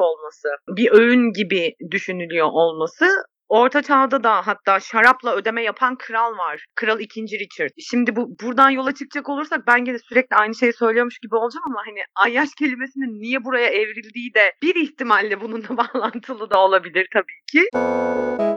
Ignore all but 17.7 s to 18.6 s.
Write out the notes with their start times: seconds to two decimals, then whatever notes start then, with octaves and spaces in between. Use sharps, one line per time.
17.74 F2 B3
18.15 D2
18.39 G#3 E4